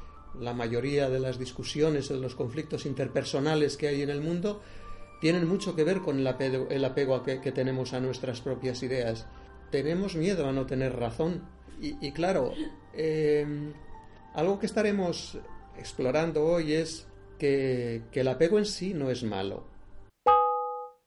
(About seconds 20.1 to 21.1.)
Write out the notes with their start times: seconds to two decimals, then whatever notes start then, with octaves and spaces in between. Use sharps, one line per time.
20.26 B4 G#5 D#6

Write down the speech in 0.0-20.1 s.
la mayoría de las discusiones de los conflictos interpersonales que hay en el mundo tienen mucho que ver con el apego, el apego que, tenemos a nuestras propias ideas. Tenemos miedo a no tener razón. Y, claro, eh, algo que estaremos explorando hoy es que, el apego en sí no es malo,